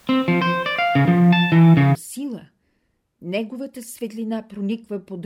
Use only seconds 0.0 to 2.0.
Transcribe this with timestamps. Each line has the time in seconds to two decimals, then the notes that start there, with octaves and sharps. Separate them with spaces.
0.09 C4
0.28 F3
0.42 C5
0.66 D5
0.78 F5
0.95 C#3
1.08 F3
1.32 A5
1.52 E3
1.77 C#3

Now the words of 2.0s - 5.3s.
сила, неговата светлина прониква под